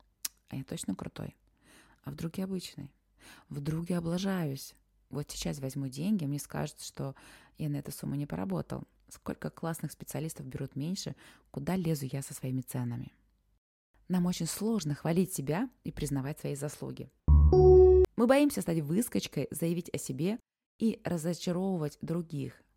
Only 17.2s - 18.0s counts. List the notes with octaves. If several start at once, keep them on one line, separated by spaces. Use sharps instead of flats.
D2
F#4